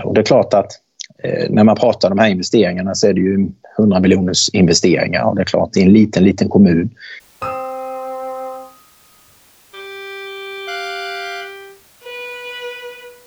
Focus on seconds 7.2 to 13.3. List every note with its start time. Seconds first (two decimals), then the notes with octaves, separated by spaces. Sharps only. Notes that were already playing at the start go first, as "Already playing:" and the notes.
7.42 C4 D#6 E6
9.74 G4
10.68 F5 F#6
12.03 B4